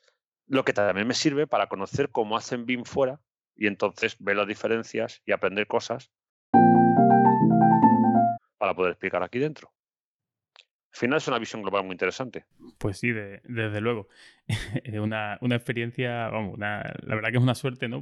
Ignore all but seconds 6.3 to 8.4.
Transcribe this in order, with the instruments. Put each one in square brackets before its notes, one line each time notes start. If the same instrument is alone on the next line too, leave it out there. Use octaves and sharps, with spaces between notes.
[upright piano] A#2 F3 C4 G5
G5
C3 G3 A#3 F5
G5
A5
C3 E3 A3
F5
G5
A5
A#2 A3 C4 A5
A5
G5
F5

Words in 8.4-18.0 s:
para poder explicar aquí dentro. Al final es una visión global muy interesante. Pues sí, desde luego. una, una experiencia, vamos, la verdad que es una suerte, ¿no?